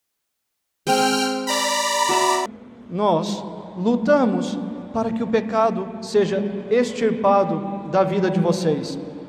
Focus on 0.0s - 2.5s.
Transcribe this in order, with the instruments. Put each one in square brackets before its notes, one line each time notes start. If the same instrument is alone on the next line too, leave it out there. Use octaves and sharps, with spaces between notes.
[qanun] G#3 C4 [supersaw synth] G5 F6
[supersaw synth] D5 A#5 B5
[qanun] F#4 E5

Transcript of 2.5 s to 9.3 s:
nós lutamos para que o pecado seja extirpado da vida de vocês.